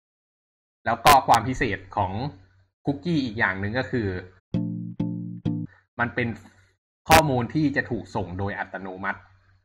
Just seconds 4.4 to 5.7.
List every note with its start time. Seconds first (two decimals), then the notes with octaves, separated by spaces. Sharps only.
4.54 A#2 F3 A3 D4
5.00 A#2 F3 A3 D4
5.45 A2 E3 A#3 D4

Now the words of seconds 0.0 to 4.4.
แล้วก็ความพิเศษของคุกกี้อีกอย่างหนึ่งก็คือ